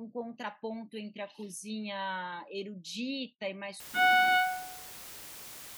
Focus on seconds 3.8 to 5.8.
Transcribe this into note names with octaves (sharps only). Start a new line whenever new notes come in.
F#5